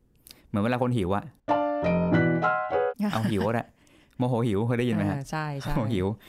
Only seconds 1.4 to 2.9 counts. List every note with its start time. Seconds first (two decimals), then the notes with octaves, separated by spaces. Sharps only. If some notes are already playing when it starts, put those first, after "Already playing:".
1.48 D4 D5 F5 A5
1.82 F1 D#5 D7
2.11 B2 E3 D5 F#6 B6
2.42 D#5 F#5 G#5 C6 E6 F6
2.71 G#4 B4 C#5 F#5